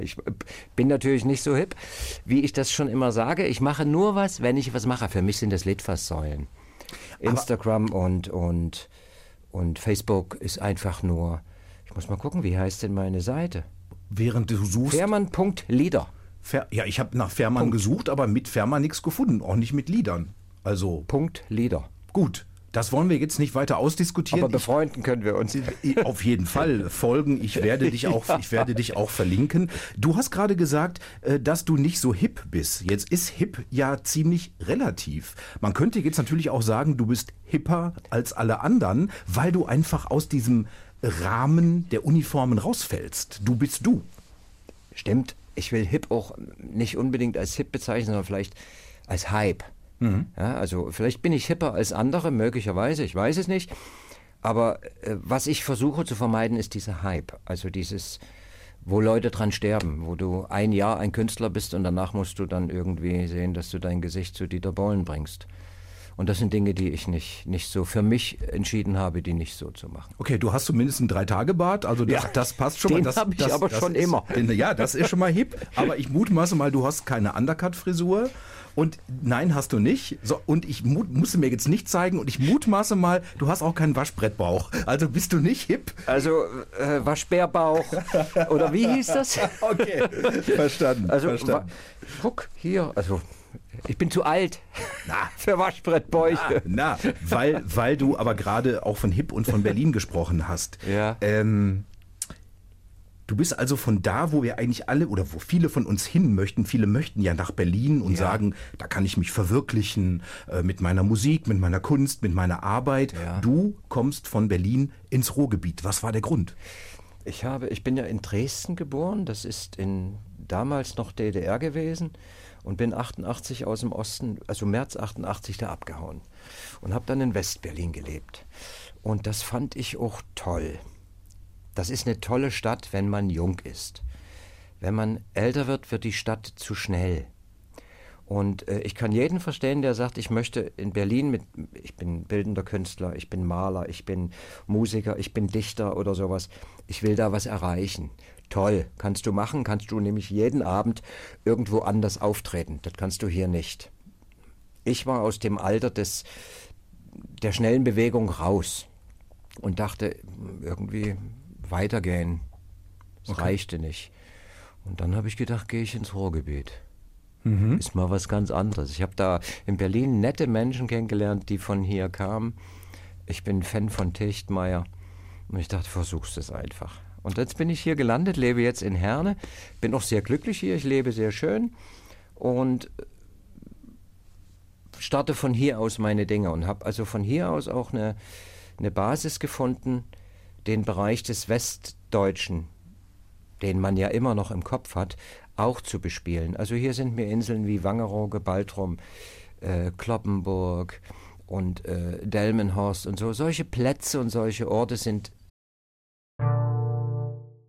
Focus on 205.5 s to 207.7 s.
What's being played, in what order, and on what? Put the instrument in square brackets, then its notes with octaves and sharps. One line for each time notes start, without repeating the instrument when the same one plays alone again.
[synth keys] A#2 D3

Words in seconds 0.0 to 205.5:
Ich äh, bin natürlich nicht so hip, wie ich das schon immer sage. Ich mache nur was, wenn ich was mache. Für mich sind das Litfaßsäulen. Instagram und, und, und Facebook ist einfach nur. Ich muss mal gucken, wie heißt denn meine Seite? Während du suchst. Fährmann.lieder. Fer ja, ich habe nach Fährmann gesucht, aber mit Fährmann nichts gefunden. Auch nicht mit Liedern. Also Punkt Lieder. gut. Das wollen wir jetzt nicht weiter ausdiskutieren. Aber befreunden können wir uns. Auf jeden Fall folgen. Ich werde dich auch, ich werde dich auch verlinken. Du hast gerade gesagt, äh, dass du nicht so hip bist. Jetzt ist hip ja ziemlich relativ. Man könnte jetzt natürlich auch sagen, du bist hipper als alle anderen, weil du einfach aus diesem Rahmen der Uniformen rausfällst. Du bist du. Stimmt. Ich will Hip auch nicht unbedingt als Hip bezeichnen, sondern vielleicht als Hype. Ja, also vielleicht bin ich hipper als andere, möglicherweise, ich weiß es nicht. Aber äh, was ich versuche zu vermeiden, ist dieser Hype. Also dieses, wo Leute dran sterben, wo du ein Jahr ein Künstler bist und danach musst du dann irgendwie sehen, dass du dein Gesicht zu Dieter Bohlen bringst. Und das sind Dinge, die ich nicht, nicht so für mich entschieden habe, die nicht so zu machen. Okay, du hast zumindest einen Drei-Tage-Bart, also das, Ja, das passt schon den mal. Das, hab ich das, aber das schon ist, immer. Den, ja, das ist schon mal hip. Aber ich mutmaße mal, du hast keine Undercut-Frisur Und nein, hast du nicht. So, und ich mu musste mir jetzt nicht zeigen und ich mutmaße mal, du hast auch keinen Waschbrettbauch. Also bist du nicht hip? Also äh, Waschbärbauch. Oder wie hieß das? okay, verstanden. Also verstanden. guck hier, also ich bin zu alt na, für Waschbrettbäuche. Na, na, weil, weil du aber gerade auch von Hip und von Berlin gesprochen hast. Ja. Ähm, Du bist also von da, wo wir eigentlich alle oder wo viele von uns hin möchten. Viele möchten ja nach Berlin und ja. sagen, da kann ich mich verwirklichen äh, mit meiner Musik, mit meiner Kunst, mit meiner Arbeit. Ja. Du kommst von Berlin ins Ruhrgebiet. Was war der Grund? Ich habe, ich bin ja in Dresden geboren. Das ist in damals noch DDR gewesen und bin 88 aus dem Osten, also März 88 da abgehauen und habe dann in Westberlin gelebt. Und das fand ich auch toll. Das ist eine tolle Stadt, wenn man jung ist. Wenn man älter wird, wird die Stadt zu schnell. Und äh, ich kann jeden verstehen, der sagt, ich möchte in Berlin mit, ich bin bildender Künstler, ich bin Maler, ich bin Musiker, ich bin Dichter oder sowas. Ich will da was erreichen. Toll, kannst du machen, kannst du nämlich jeden Abend irgendwo anders auftreten. Das kannst du hier nicht. Ich war aus dem Alter des, der schnellen Bewegung raus und dachte, irgendwie weitergehen. Es okay. reichte nicht. Und dann habe ich gedacht, gehe ich ins Ruhrgebiet. Mhm. Ist mal was ganz anderes. Ich habe da in Berlin nette Menschen kennengelernt, die von hier kamen. Ich bin Fan von Techtmeier. Und ich dachte, versuch's es einfach. Und jetzt bin ich hier gelandet, lebe jetzt in Herne, bin auch sehr glücklich hier, ich lebe sehr schön und starte von hier aus meine Dinge und habe also von hier aus auch eine, eine Basis gefunden, den Bereich des Westdeutschen, den man ja immer noch im Kopf hat, auch zu bespielen. Also hier sind mir Inseln wie Wangerooge, Baltrum, äh, Kloppenburg und äh, Delmenhorst und so. Solche Plätze und solche Orte sind